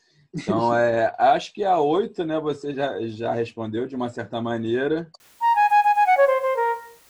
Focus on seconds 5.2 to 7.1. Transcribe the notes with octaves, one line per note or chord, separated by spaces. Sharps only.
A#5
G#5
G#5
G#5
G#5
F#5
C#5
C5
C5
A#4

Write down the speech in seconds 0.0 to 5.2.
Então, é, acho que a 8, né, você já, já respondeu de uma certa maneira,